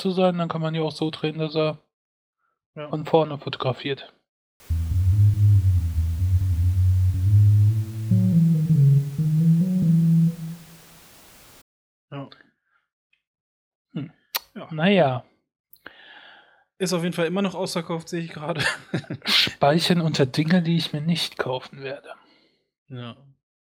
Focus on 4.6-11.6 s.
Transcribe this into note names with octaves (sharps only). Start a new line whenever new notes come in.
E2
F#2
G#2
G#2
F#2
E2
E2
F#2
F#2
E2
F#2
F#2
G#2
A2
F#3
E3
D#3
D#3
C#3
D#3
E3
F#3
E3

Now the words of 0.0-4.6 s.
zu sein. Dann kann man ja auch so drehen, dass er ja. von vorne fotografiert.